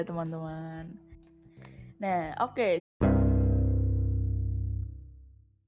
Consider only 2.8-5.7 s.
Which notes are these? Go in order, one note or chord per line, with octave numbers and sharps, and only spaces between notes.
C2 G2 C3